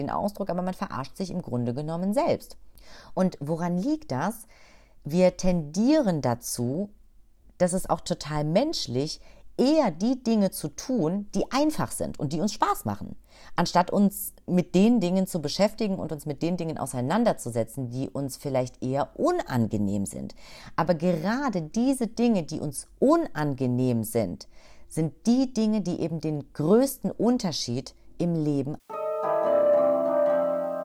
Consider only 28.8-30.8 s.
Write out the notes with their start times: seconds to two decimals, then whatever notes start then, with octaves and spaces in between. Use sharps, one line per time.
28.90 A4 D#5
29.23 D#3 E4 G4 B4
29.43 A#2 C4 D5 F5
29.73 E3 C4
30.05 D4 D#4
30.26 F3 C4